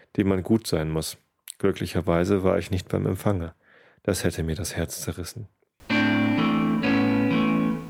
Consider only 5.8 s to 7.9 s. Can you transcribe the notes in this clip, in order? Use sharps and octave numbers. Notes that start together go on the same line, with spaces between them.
A2 C4 D4
E3 A3
A2 B3 C#4
E3 A3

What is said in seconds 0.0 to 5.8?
dem man gut sein muss. Glücklicherweise war ich nicht beim Empfange. Das hätte mir das Herz zerrissen.